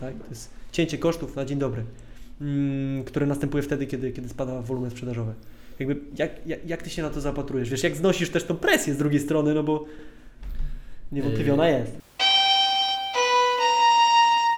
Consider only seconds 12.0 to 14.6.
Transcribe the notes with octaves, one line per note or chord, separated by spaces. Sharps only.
G5
B4
A#5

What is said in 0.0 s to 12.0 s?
tak? To jest cięcie kosztów na dzień dobry, mm, które następuje wtedy, kiedy, kiedy spada wolumen sprzedażowy. Jakby, jak, jak, jak Ty się na to zapatrujesz? Wiesz, jak znosisz też tą presję z drugiej strony, no bo niewątpliwie ona jest.